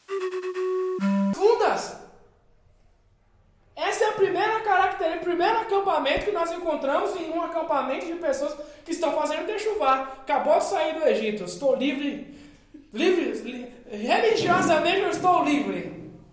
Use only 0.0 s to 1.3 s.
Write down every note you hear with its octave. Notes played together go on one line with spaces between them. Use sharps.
G4
F#4
F#4
F#4
F#4
G3